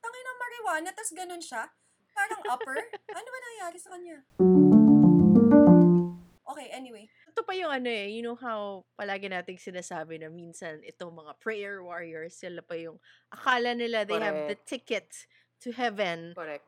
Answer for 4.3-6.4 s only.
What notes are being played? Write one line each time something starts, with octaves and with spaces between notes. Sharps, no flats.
F#3
D3
A3
D3
F3
G#2
A#3
D4
F3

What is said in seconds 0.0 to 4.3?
Tangin ng marijuana, tas ganun siya. Parang upper. ano ba nangyari sa kanya?